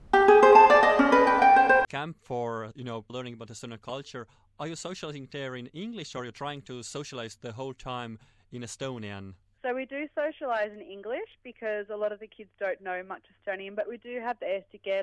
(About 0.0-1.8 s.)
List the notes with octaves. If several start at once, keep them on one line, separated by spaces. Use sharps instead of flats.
G4
G#4
C5
A5
D5
D#5
C#4
B4
G5
G5
C5
C5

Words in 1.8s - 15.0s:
camp for you know learning about Estonian culture. Are you socializing there in English, or are you trying to socialize the whole time in Estonian? So we do socialise in English because a lot of the kids don't know much Estonian, but we do have the Estige